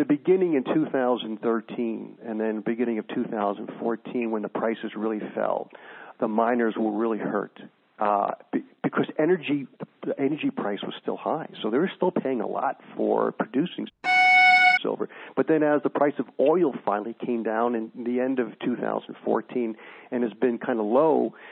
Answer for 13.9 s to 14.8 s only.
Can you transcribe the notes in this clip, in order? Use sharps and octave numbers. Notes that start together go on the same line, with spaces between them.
F#5